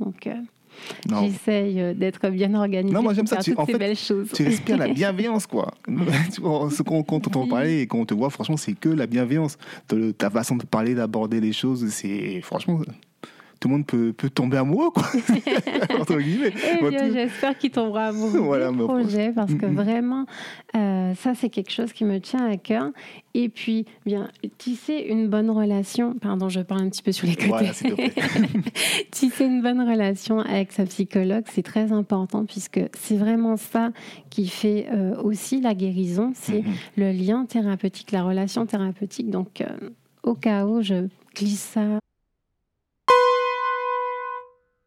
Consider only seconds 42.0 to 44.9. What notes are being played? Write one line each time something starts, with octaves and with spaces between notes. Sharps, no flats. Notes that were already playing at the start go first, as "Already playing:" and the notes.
B4 C6